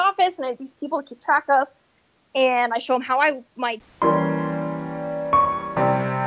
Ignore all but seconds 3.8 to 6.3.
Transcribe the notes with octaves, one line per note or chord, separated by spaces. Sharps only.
E3 G3 A#3 C#4 C6
C#6
C3 G3 C4